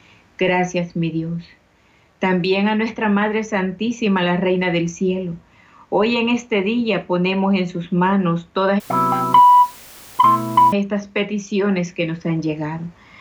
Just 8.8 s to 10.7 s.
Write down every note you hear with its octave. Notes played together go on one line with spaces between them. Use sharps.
C3 F#3 B3 E4 E5
G5
B5
B5
B2 A3 E4 C6
B5